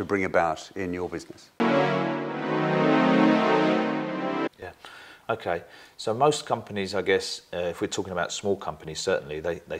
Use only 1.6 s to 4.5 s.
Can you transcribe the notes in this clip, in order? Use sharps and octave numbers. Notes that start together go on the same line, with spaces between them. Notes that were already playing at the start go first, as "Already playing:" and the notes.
Already playing: D3 F#3 A#3 C#4 E4
D#3 F#3 A3 C4 D#4 B4
B4
C5
B4
D3 G3 C4 E4 C5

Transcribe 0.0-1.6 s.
bring about in your business.